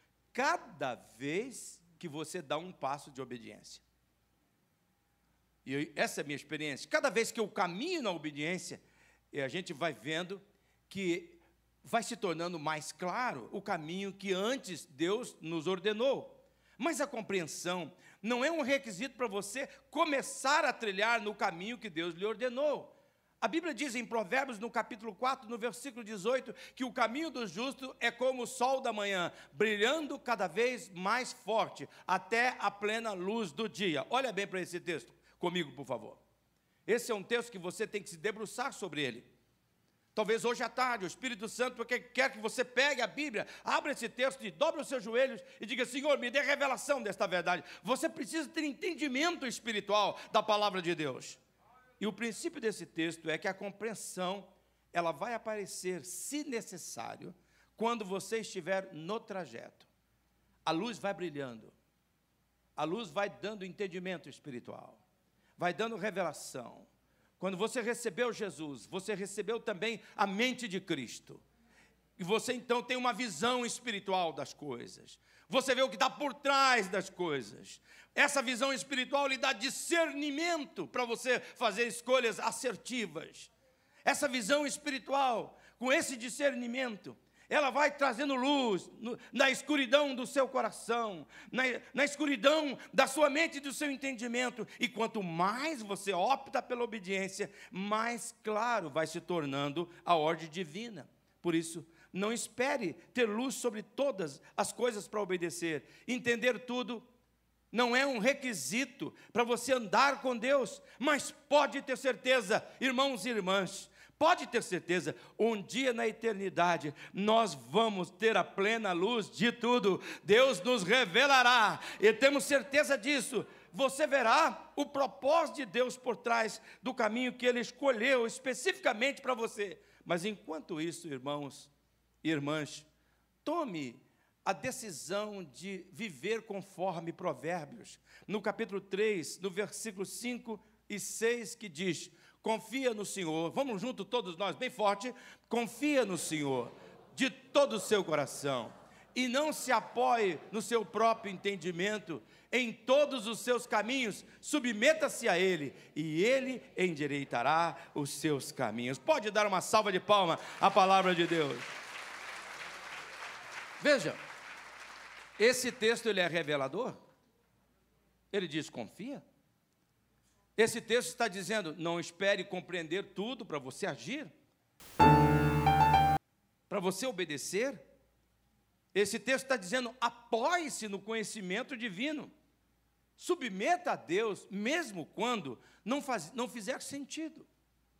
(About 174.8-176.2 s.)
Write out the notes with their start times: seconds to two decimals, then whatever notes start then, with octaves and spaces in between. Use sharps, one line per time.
175.00 D#2 D3 A5
175.66 G5
175.80 A5
175.94 G5